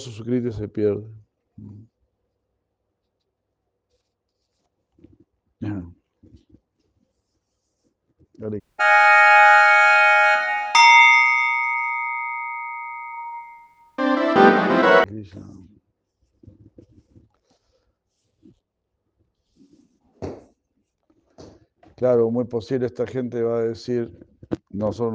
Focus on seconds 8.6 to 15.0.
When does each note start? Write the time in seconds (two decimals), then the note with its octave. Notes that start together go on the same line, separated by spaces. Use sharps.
8.79 D#5 F#5 G#5 F6
10.75 A#5 D#6 C7 C#7
13.98 C4 D4
14.17 D4 E4
14.36 F3 G3 A3 B3 D#4 G4
14.57 F#3 G#3
14.70 F3 C4 E4
14.83 A#4 B4 C#5 E5 F#5